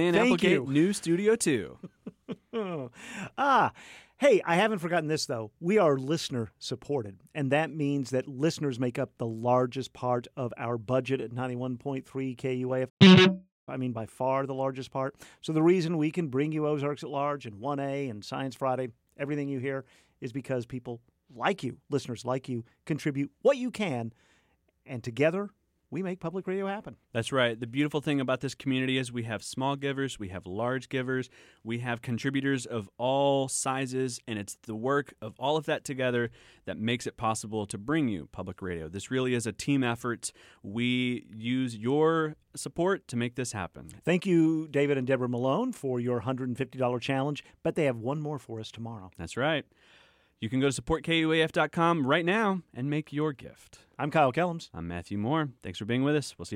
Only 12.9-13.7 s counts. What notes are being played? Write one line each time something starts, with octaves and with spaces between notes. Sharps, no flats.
G3
F#3
F#3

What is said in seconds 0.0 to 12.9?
Ann Thank Applegate, you. New Studio 2. ah, hey, I haven't forgotten this though. We are listener supported, and that means that listeners make up the largest part of our budget at 91.3 KUAF.